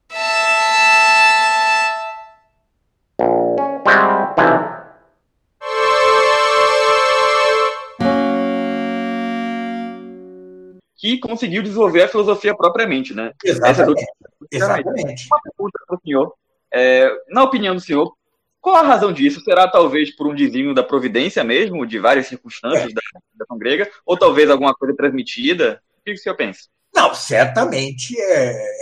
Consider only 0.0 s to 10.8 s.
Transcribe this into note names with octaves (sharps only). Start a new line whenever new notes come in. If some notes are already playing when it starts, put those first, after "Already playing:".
E5 A5
A#1
C#4
G3 G#3 C4 F#4 E5
B1 C3 E3 F3
A4 C5 D5 C6 C#6 E6
F#3 A#3 C#4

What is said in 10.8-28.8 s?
que conseguiu desenvolver a filosofia propriamente, né? Exatamente. É Exatamente. Uma pergunta para o senhor. É, na opinião do senhor, qual a razão disso? Será talvez por um desvio da providência mesmo, de várias circunstâncias é. da civilização grega, ou talvez alguma coisa transmitida? O que o senhor pensa? Não, certamente é,